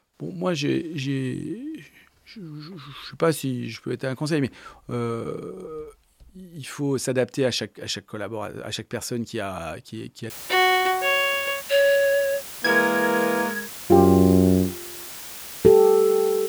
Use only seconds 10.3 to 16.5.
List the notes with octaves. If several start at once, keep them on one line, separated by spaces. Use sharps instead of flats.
F#4
C#5
C#5
E3 G#3 A#3 A#4 G#6
F#2 F4 G4
G4 A4